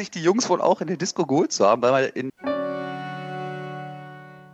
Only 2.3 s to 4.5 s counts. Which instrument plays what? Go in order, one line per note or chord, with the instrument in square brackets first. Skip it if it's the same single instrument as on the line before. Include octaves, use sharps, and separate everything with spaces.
[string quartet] D3 F#3 F#4 [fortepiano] C#4 D5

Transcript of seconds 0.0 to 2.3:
sich die Jungs wohl auch in der Disco geholt zu haben, weil in